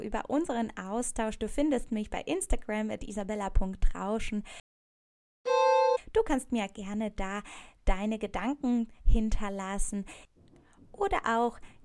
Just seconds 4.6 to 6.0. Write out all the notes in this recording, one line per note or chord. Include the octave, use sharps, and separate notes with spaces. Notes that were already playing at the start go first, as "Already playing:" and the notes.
B4 C5 A5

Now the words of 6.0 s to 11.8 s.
Du kannst mir gerne da deine Gedanken hinterlassen oder auch